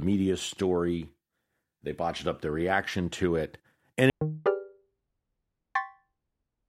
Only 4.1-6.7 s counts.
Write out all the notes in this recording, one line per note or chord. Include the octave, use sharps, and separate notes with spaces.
D#3
G4 G#4 B4 D5 F6
G5 C6 C#6 A6 B6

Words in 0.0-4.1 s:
media story. They botched up the reaction to it and